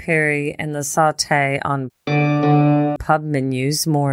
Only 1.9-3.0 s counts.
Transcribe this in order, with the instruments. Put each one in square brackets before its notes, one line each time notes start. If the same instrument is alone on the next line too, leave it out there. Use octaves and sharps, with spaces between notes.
[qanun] D3 D6
D3